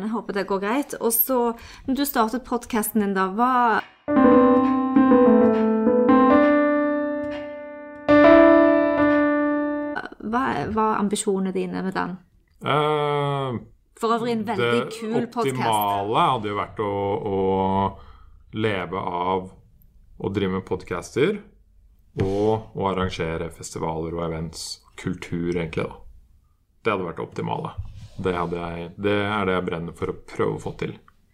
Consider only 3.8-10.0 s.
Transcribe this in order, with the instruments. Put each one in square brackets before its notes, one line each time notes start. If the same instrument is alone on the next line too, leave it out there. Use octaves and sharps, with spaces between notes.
[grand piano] D4
C4
B3
C4
C4
B3
A3
A3
B3
C4
D4
D4
E4
D4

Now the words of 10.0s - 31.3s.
hva var ambisjonene dine med den? Uh, For øvrig en veldig kul Det podkast. optimale hadde jo vært å, å leve av å drive med podcaster og å arrangere festivaler og events. Kultur, egentlig, da. Det hadde vært det optimale. Det, jeg, det er det jeg brenner for å prøve å få til.